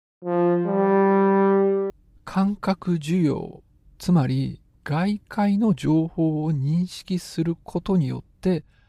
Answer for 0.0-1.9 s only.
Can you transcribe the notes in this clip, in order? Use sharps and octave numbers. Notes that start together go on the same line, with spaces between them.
F3
G3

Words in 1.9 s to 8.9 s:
感覚需要、つまり外界の情報を認識することによって